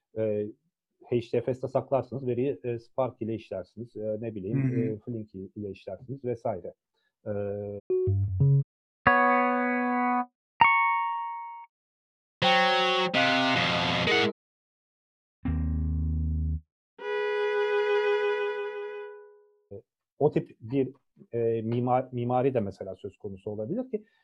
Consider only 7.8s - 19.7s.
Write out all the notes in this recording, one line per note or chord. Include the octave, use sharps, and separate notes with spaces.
F#4
G2
F#2
C#3
B3 C#5
A#5 C#6
F#3 C5 G5
C3 D#5 F5 F#6
F2 B2
G#3 E4 G#4 A#4 F#5
D#2 A#3 C4
G#4 B4